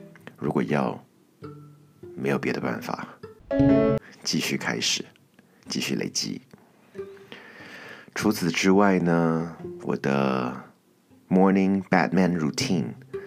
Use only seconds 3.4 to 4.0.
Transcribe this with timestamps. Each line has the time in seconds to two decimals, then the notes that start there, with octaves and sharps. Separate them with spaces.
3.51 C#4
3.59 C#3
3.69 A3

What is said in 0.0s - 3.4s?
如果要，没有别的办法，